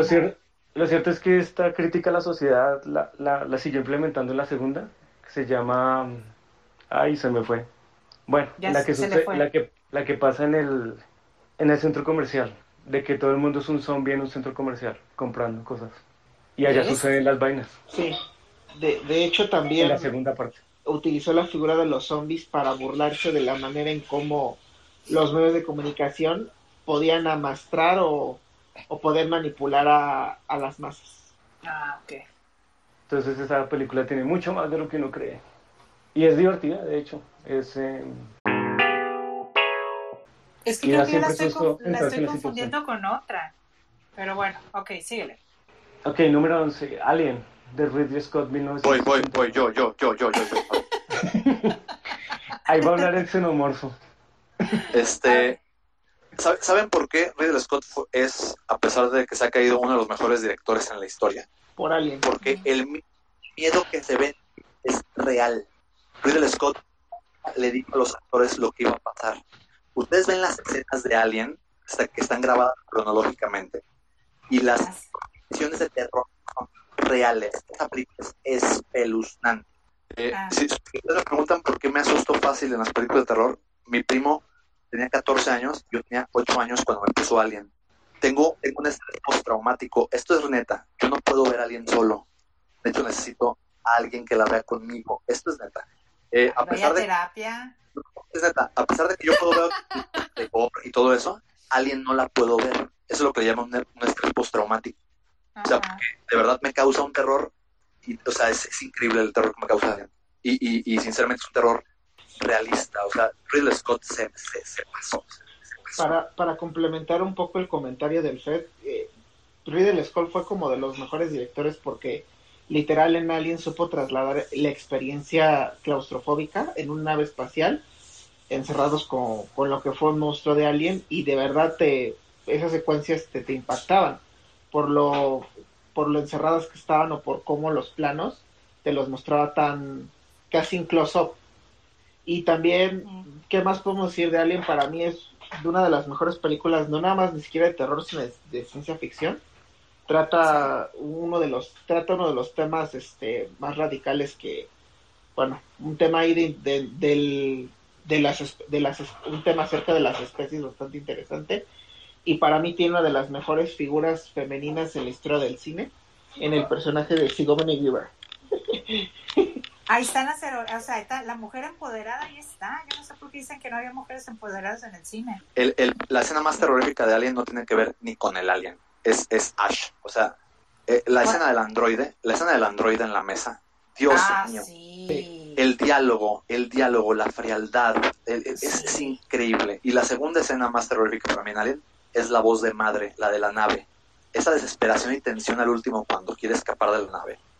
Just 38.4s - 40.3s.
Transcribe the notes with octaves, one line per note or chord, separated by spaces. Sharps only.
G#2 B2
B3 G4 G#4 F5
G#4 B4 C#5 E5 G#5 A#5